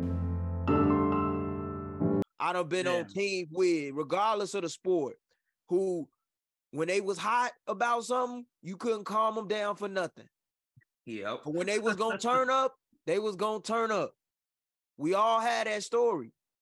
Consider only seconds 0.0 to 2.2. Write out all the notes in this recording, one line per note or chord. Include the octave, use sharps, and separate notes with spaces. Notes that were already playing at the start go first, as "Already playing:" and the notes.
Already playing: F2 E3 A3 C4
G2 D3 A3 D4 E6
C6
E6
A2 E3 G3 D4